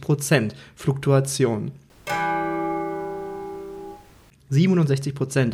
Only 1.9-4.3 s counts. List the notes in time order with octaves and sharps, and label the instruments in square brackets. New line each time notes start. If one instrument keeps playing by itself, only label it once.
[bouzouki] E3 G3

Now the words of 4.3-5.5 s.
67 Prozent.